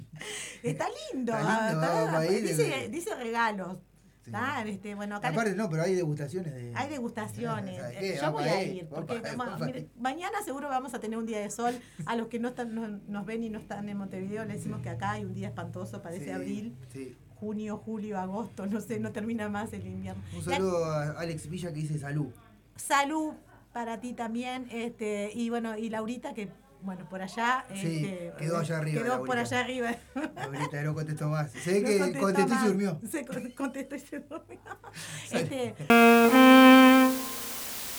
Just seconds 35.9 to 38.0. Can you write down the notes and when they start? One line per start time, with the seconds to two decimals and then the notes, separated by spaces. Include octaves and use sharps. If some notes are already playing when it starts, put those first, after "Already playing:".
Already playing: A#3
36.31 C4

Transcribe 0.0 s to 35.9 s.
está lindo, está lindo dice, dice regalos. Este, bueno, acá Aparte, no, pero hay degustaciones. De, hay degustaciones. Yo voy a ir, porque mañana seguro vamos a tener un día de sol. A los que no están, nos, ven y no están en Montevideo, le decimos que acá hay un día espantoso, parece abril. Sí junio, julio, agosto, no sé, no termina más el invierno. Un saludo a Alex Villa que dice salud. Salud para ti también, este, y bueno, y Laurita que bueno, por allá. Sí, este, quedó allá arriba. Quedó por allá arriba. Laurita no contestó más. Sé que contestó, y se durmió. Se contestó y se durmió. este,